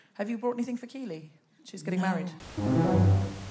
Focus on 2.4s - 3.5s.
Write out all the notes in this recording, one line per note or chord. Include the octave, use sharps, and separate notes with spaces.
G#2
C3
E3
F#3
G2